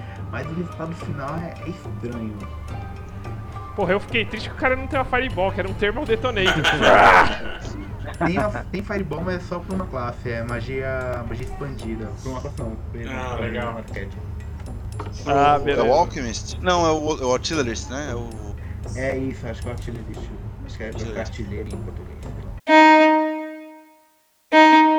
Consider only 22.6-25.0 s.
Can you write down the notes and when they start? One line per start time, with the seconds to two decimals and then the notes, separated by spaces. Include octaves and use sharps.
22.69 D#4
24.53 D#4